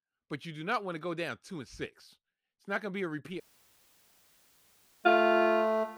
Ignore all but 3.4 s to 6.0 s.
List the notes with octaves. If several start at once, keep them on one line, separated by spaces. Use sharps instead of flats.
A3 F4